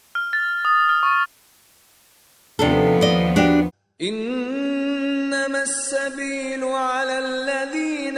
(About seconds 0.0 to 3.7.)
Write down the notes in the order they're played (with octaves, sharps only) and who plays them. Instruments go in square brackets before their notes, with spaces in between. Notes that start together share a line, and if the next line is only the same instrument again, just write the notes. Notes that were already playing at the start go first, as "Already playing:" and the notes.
[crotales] F6
A6
D#6
F6
C#6
[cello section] D#2 F3 B3 [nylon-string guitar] C3 D4 A4
[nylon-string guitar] D5 D#5
D4 F#4 G4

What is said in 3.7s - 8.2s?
إنما السبيل على الذين